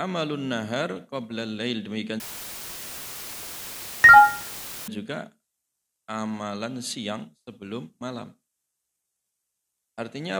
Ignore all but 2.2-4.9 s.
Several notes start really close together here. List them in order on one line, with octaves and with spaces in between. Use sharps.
A#6 F6 G#5